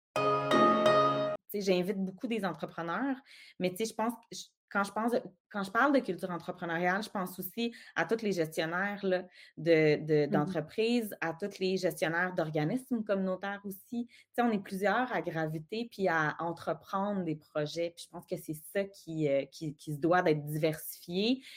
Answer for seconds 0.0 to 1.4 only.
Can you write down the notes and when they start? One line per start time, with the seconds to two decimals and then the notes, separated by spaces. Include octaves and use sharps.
0.16 C#3 D#5
0.51 F3 A3 C#4 D#5
0.85 C#3 D#5